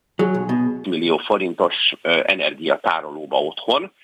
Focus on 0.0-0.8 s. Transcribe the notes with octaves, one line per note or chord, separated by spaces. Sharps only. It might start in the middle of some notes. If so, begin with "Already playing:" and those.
F#3 G#4
B1
B2